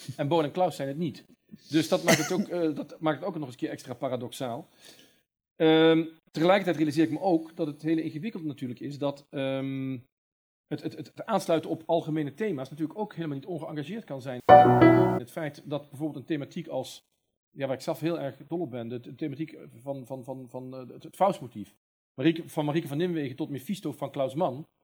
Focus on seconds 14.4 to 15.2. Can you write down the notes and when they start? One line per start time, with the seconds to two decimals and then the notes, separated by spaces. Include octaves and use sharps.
14.49 B1 D5 F#5
14.65 B2
14.81 B1 E4
14.97 F#3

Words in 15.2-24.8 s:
Het feit dat bijvoorbeeld een thematiek als, ja, waar ik zelf heel erg dol op ben, de, thematiek van, van, van, van eh, het, het Faustmotief. Marieke, van Marieke van Nimwegen tot Mephisto van Klaus Mann,